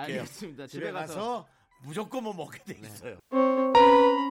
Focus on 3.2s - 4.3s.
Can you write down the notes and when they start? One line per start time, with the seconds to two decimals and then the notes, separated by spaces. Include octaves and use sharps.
3.33 C4 C#5
3.75 C#4 B4 A#5 B5